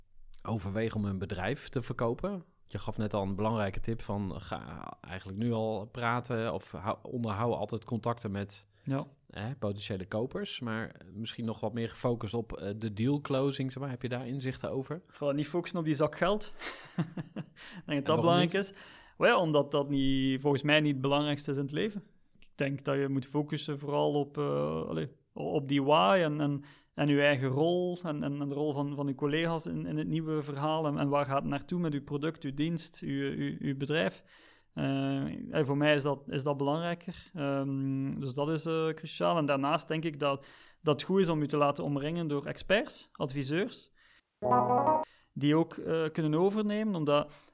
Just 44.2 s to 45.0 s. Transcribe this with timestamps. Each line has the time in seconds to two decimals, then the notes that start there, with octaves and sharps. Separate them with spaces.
44.42 B2 G#3
44.51 B3
44.69 B3
44.78 C#4
44.87 D#4